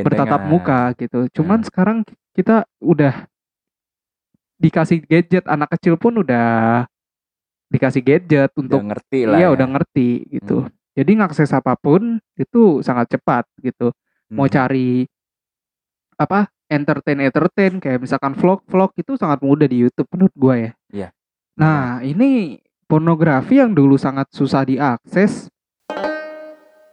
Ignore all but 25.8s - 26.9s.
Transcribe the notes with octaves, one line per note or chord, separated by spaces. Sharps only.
D#4
G3
D#4